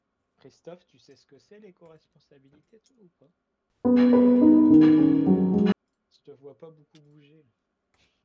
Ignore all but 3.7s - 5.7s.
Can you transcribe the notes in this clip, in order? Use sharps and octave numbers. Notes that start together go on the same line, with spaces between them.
B3
B4
D#4
D#3
C#4
F#3
G#3